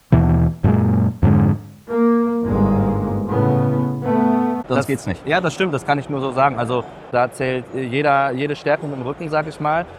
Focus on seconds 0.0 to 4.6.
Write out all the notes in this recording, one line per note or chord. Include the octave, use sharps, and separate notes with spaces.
D#2 B2 E3
F#2 A#2 G#3
F2 G#2 D3 G#3
A#3
G1 G#2 G#3 A#3
A2 C#3 B3
A3 B3